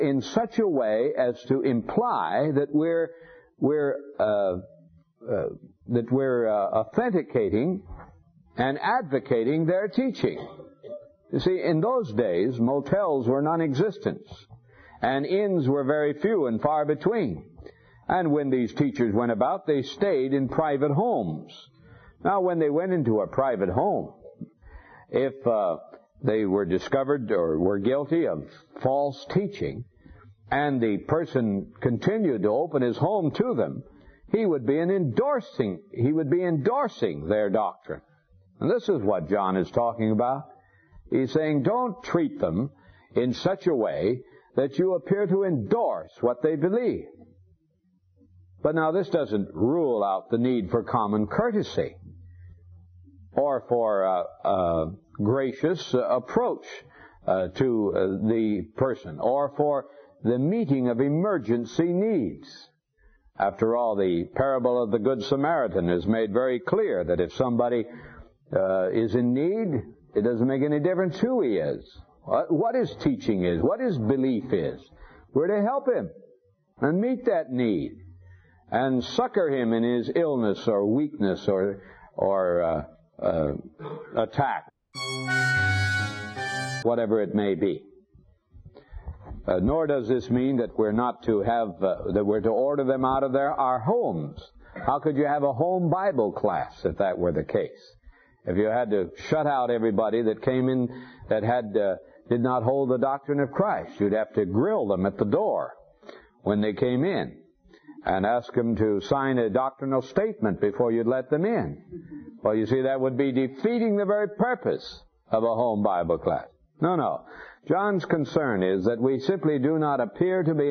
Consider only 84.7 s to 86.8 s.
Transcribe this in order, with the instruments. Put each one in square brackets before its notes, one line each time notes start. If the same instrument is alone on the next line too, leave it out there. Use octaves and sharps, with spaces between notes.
[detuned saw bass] C3 [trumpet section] C#6
[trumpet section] D4 F#4 A#4 [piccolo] F#5
[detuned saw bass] G2 [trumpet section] C#4
[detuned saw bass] G#2
[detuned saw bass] C3 [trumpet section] D5 [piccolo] G5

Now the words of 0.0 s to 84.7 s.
in such a way as to imply that we're we're uh, uh that we're uh, authenticating and advocating their teaching. You see, in those days, motels were non-existent, and inns were very few and far between. And when these teachers went about, they stayed in private homes. Now, when they went into a private home, if uh, they were discovered or were guilty of false teaching, and the person continued to open his home to them, he would be endorsing he would be endorsing their doctrine. And this is what John is talking about. He's saying, don't treat them in such a way that you appear to endorse what they believe. But now this doesn't rule out the need for common courtesy or for a, a gracious approach uh, to uh, the person or for the meeting of emergency needs. After all, the parable of the Good Samaritan is made very clear that if somebody uh, is in need, it doesn't make any difference who he is, what his teaching is, what his belief is. We're to help him and meet that need and succor him in his illness or weakness or or uh, attack,